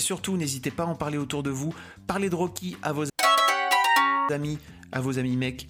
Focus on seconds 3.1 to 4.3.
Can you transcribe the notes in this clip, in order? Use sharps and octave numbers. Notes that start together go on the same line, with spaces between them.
F#5
C#4 E5
E5
G4 F#5
G4 B5
A#5
C#4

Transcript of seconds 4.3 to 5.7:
amis, à vos amis mecs